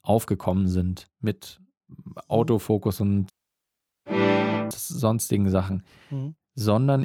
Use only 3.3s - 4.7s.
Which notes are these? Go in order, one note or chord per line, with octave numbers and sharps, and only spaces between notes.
A2 E3 G3 D4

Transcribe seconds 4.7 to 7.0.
sonstigen Sachen Mhm. Sondern